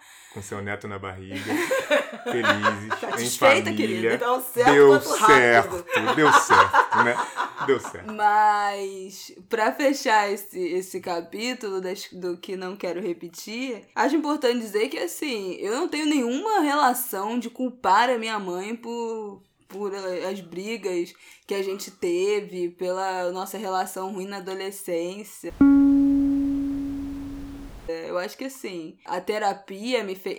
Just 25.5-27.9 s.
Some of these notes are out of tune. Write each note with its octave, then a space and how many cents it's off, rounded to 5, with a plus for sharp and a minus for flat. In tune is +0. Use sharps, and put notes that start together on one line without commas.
C#4 +10